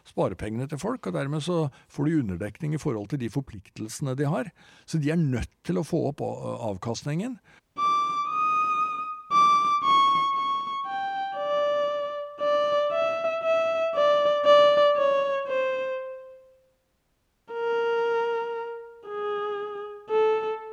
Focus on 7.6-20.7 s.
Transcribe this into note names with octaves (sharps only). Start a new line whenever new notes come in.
D6
D#6
D6
C#6
C#6
G5
D5
D5
E5
E5
D5
D5
C#5
C5
A#4
G#4
A4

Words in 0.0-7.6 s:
sparepengene til folk. og Dermed så får de underdekning i forhold til de forpliktelsene de har. Så de er nødt til å få opp øh, avkastningen.